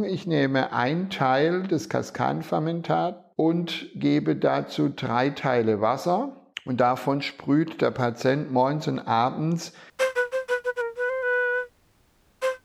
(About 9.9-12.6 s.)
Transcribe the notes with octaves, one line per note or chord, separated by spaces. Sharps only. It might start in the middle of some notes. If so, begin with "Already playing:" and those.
C5
B4
C5
B4
B4
B4
A#4
B4
C5
B4
C5